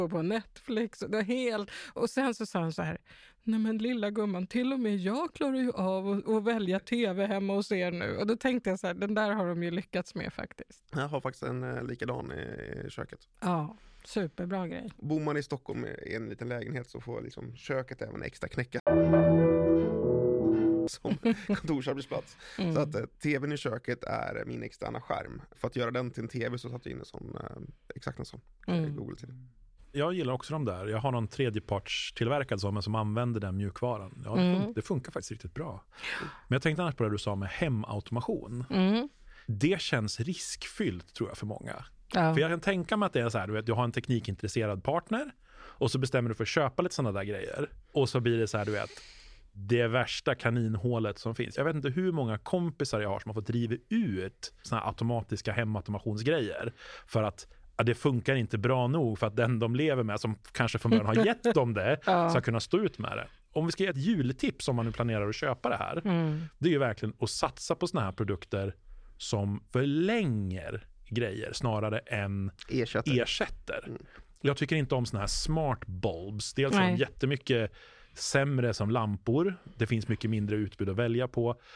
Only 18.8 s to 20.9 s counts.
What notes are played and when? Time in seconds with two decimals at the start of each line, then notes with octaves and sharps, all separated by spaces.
18.87 E2 D5
19.06 E2
19.13 D5
19.26 E2
19.38 B4
19.44 E2
19.63 E2
19.83 A3
20.02 B2
20.21 B2
20.40 A2
20.59 A2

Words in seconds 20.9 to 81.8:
som kontorsarbetsplats. Mm. Så att eh, tvn i köket är min externa skärm. För att göra den till en tv så satte jag in en sån, eh, exakt en sån, eh, Mm. Google till. Jag gillar också de där. Jag har någon tredjepartstillverkad som, som använder den mjukvaran. Ja, det, Mm. fun- det funkar faktiskt riktigt bra. Men jag tänkte annars på det du sa med hemautomation. Mm. Det känns riskfyllt tror jag för många. Ja. För jag kan tänka mig att det är så här, du vet, du har en teknikintresserad partner och så bestämmer du för att köpa lite sådana där grejer. Och så blir det så här, du vet, det värsta kaninhålet som finns. Jag vet inte hur många kompisar jag har som har fått driva ut sådana här automatiska hemautomationsgrejer. För att ja, det funkar inte bra nog för att den de lever med, som kanske från början har gett dem det, Ja. ska kunna stå ut med det. Om vi ska ge ett jultips om man nu planerar att köpa det här, Mm. det är ju verkligen att satsa på sådana här produkter som förlänger grejer snarare än Ersätter. ersätter. Jag tycker inte om såna här smart bulbs. Dels är de jättemycket sämre som lampor. Det finns mycket mindre utbud att välja på.